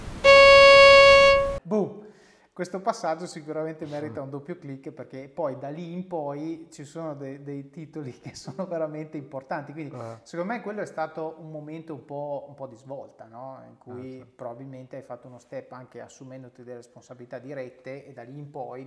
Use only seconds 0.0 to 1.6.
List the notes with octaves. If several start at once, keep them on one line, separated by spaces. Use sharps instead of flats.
C#5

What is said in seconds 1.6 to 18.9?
Boom! Questo passaggio sicuramente merita un doppio clic perché poi da lì in poi ci sono dei, dei titoli che sono veramente importanti. Quindi eh. secondo me quello è stato un momento un po', un po di svolta, no? in cui eh, sì. probabilmente hai fatto uno step anche assumendoti delle responsabilità dirette e da lì in poi